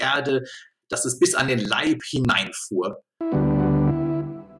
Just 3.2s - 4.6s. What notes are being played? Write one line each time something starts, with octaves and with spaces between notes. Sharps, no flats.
E4
D2 D3 G3 B3 F#4
F#4
E4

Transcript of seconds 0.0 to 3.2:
Erde, dass es bis an den Leib hineinfuhr.